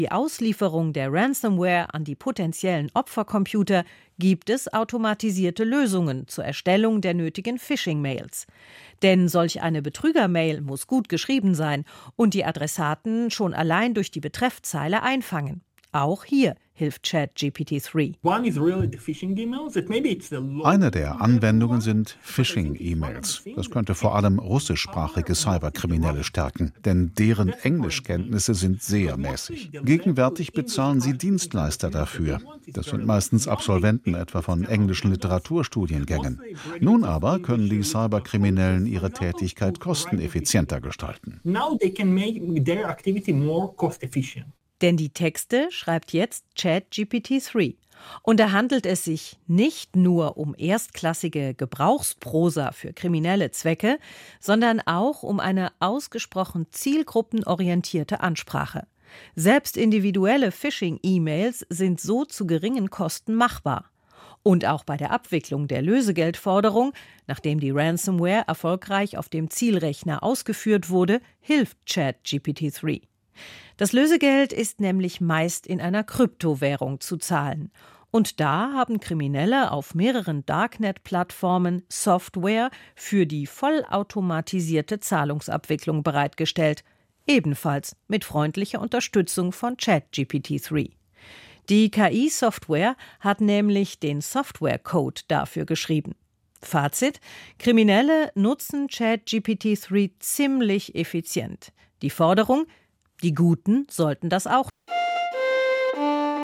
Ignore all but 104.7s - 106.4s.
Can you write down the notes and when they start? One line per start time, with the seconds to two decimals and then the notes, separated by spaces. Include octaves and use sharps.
104.90 F5
105.35 C5
105.96 D4